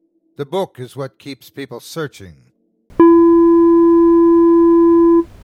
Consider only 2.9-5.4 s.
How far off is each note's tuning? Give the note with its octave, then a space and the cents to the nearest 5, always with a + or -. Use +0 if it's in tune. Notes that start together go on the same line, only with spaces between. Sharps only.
E4 +35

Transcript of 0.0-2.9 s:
The book is what keeps people searching.